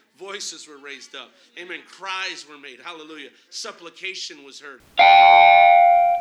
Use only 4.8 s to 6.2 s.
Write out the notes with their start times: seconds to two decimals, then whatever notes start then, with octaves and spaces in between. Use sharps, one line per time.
4.99 F5 G5